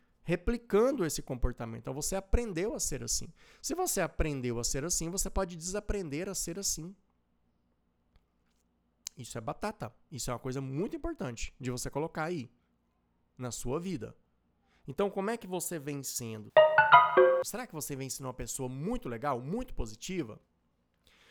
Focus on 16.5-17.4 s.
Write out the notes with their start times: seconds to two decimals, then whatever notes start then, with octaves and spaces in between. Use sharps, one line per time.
16.57 D#5 A#5
16.78 A5 F#6
16.92 F5 B5 D#6 F6
17.17 F#4 C5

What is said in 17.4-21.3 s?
Será que você vem sendo uma pessoa muito legal, muito positiva?